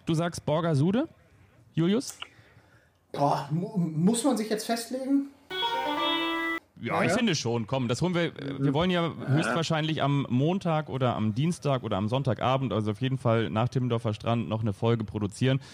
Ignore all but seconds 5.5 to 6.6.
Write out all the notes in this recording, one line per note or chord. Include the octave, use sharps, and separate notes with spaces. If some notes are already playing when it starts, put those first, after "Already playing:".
F#4
A#4
C4
D4
E4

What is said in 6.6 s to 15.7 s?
Ja, ja, ich finde schon. Komm, das holen wir. Wir wollen ja höchstwahrscheinlich am Montag oder am Dienstag oder am Sonntagabend, also auf jeden Fall nach Timmendorfer Strand, noch eine Folge produzieren.